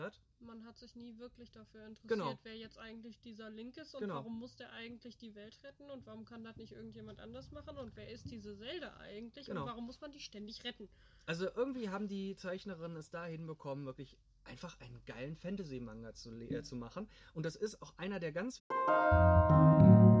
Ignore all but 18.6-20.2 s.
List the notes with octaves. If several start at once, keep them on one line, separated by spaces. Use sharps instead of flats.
C5
D#4 F5
F2
D#3 C4
A2 F#3